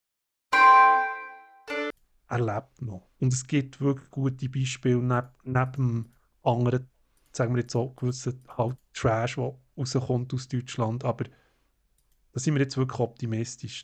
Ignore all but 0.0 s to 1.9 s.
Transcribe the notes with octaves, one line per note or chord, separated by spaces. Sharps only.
C4 E4 A4 G5 C6
D4 A4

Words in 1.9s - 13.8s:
erlebt noch. Und es gibt wirklich gute Beispiele neben, neben anderen, sagen wir jetzt so, gewissen halt Trash, der rauskommt aus Deutschland. Aber da sind wir jetzt wirklich optimistisch.